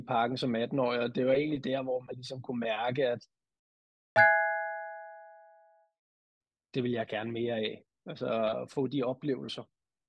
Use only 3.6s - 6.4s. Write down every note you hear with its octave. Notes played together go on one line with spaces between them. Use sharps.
E5 G#5 F#6 G#6 C7